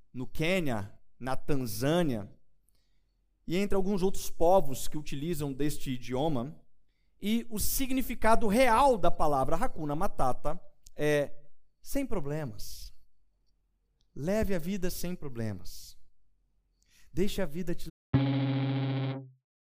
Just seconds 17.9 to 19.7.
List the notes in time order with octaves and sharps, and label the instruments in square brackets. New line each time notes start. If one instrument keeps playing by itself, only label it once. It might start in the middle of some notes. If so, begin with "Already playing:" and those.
[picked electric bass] C3 C#4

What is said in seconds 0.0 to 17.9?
no Quênia, na Tanzânia, e entre alguns outros povos que utilizam deste idioma. E o significado real da palavra Hakuna Matata é sem problemas Leve a vida sem problemas. Deixe a vida te